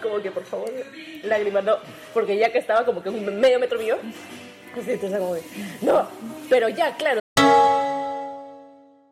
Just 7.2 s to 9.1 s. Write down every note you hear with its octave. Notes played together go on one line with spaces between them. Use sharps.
C#4 E5